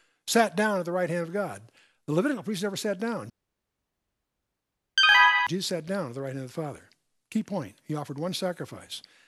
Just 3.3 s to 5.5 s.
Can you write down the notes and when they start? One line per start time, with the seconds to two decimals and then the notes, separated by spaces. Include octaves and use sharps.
4.98 G6
5.03 D#6
5.09 G#5
5.15 B5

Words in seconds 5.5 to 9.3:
Jesus sat down at the right hand of the Father. Key point. He offered one sacrifice.